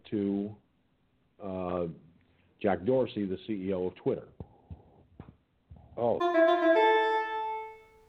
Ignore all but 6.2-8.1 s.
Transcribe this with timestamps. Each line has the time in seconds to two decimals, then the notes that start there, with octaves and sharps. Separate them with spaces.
6.21 F4
6.34 E4
6.48 F4
6.62 E4
6.76 A4